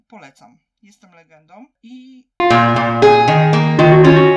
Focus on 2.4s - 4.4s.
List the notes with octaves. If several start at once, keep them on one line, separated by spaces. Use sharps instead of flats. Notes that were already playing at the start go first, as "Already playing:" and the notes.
Already playing: F4
A#2
A#2
G#4
D#3
A#3
D#3 F4
F#4
C#4 F4
F#4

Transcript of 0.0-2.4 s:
polecam. Jestem legendą. I